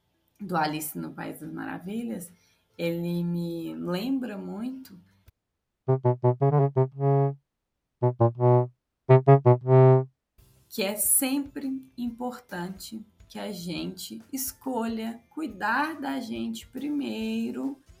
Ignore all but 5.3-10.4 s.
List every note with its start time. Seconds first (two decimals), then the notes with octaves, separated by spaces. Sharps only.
5.88 C3
6.05 B2
6.24 B2
6.42 C#3
6.52 D3
6.60 C#3
6.77 C3
6.95 C#3
8.02 B2
8.21 A#2
8.38 B2
9.10 C3
9.28 C#3
9.46 B2
9.64 C3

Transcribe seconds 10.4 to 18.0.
que é sempre importante que a gente escolha cuidar da gente primeiro,